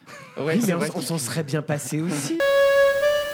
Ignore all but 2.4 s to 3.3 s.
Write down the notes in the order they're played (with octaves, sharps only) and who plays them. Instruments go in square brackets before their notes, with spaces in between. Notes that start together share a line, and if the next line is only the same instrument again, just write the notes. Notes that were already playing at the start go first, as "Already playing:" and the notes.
Already playing: [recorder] C#5
D5